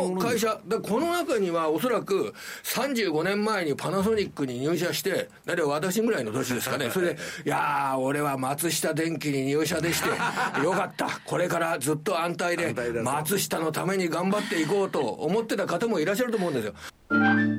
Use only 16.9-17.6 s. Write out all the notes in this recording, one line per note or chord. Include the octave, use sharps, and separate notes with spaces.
A2 A3 D4 F6
G5
G6
A6